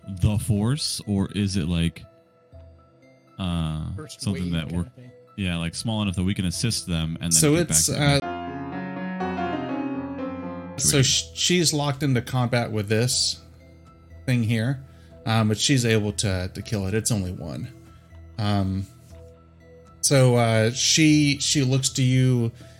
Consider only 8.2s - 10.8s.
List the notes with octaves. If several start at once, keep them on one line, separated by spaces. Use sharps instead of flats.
F2 F4
C#3
F#3
F#3
F2 F#4
F4
C3
D#4
C3 C#4
F2
F#2 C4
F3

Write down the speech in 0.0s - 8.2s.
the force, or is it like uh First something that we're yeah like small enough that we can assist them and then so it's back uh,